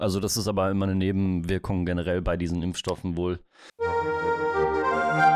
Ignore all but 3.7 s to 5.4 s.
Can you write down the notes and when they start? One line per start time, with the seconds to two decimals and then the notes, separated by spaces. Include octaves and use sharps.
3.81 F2 A#4
4.00 D#3
4.18 F2
4.36 D#3
4.54 D#2 G4
4.72 D#3 A#4
4.82 C5
4.90 D#2 F5
5.09 D#3
5.18 G5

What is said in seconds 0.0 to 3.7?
Also das ist aber immer eine Nebenwirkung generell bei diesen Impfstoffen wohl.